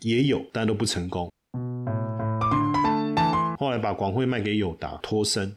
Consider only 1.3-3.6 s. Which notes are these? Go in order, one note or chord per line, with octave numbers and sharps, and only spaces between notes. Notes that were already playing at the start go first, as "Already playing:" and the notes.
B2
A2
A2
D6
D3 C6
B5
A3 A5
E3 A5
C6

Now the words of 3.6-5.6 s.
后来把广汇卖给友达，脱身。